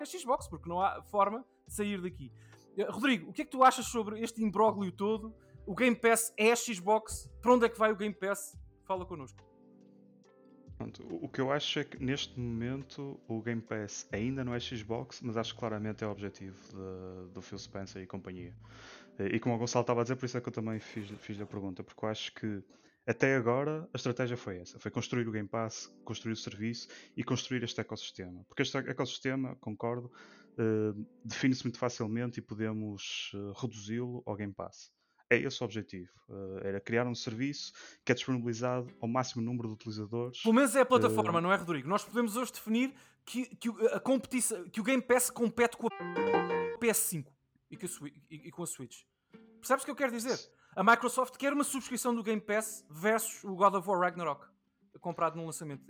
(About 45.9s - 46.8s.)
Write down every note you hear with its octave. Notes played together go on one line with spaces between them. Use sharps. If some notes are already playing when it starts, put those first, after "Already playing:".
Already playing: G4
F3
G2 A#4
A#4
F3 G4
F2 A#4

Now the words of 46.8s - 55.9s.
PS5 e, com a, e, e com a Switch. Percebes o que eu quero dizer? A Microsoft quer uma subscrição do Game Pass versus o God of War Ragnarok comprado no lançamento.